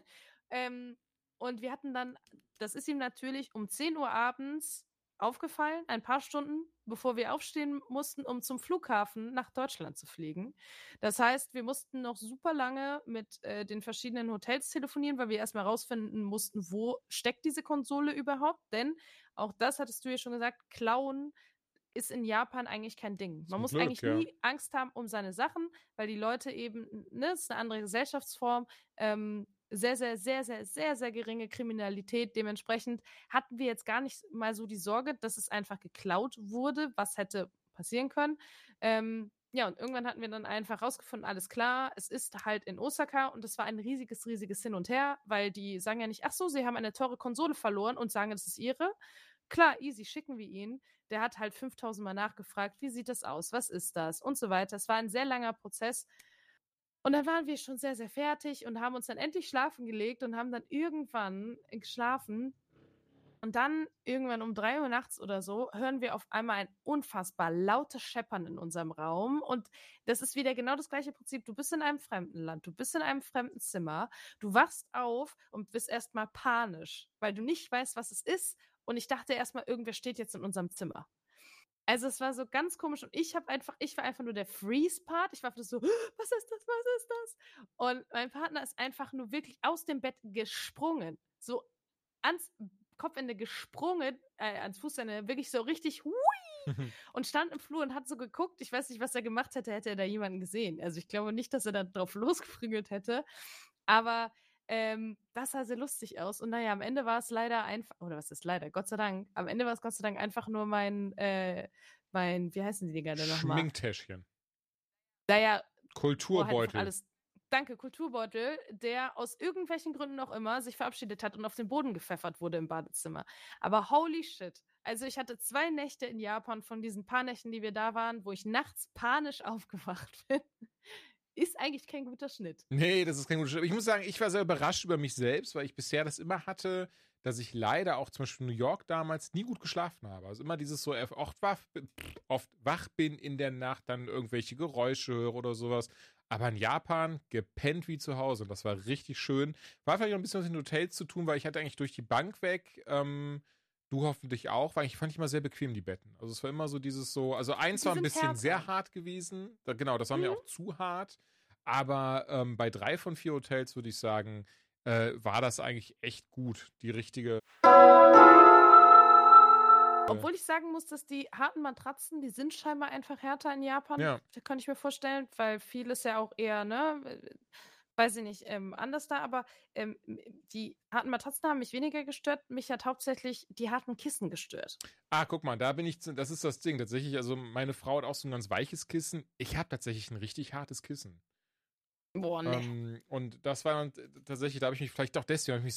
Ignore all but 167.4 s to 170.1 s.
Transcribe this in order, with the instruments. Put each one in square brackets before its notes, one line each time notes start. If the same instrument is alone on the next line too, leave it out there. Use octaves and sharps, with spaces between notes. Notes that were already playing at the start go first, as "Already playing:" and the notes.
[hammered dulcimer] B3 E4 [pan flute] C#5
[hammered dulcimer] F4 G#4 A4 [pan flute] E6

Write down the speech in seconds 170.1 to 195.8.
Obwohl ich sagen muss, dass die harten Matratzen, die sind scheinbar einfach härter in Japan. Ja. Da kann ich mir vorstellen, weil vieles ja auch eher, ne, weiß ich nicht, ähm, anders da, aber ähm, die harten Matratzen haben mich weniger gestört. Mich hat hauptsächlich die harten Kissen gestört. Ah, guck mal, da bin ich, das ist das Ding tatsächlich. Also meine Frau hat auch so ein ganz weiches Kissen. Ich habe tatsächlich ein richtig hartes Kissen. Boah, ne. Ähm, und das war dann tatsächlich, da habe ich mich vielleicht auch deswegen ich mich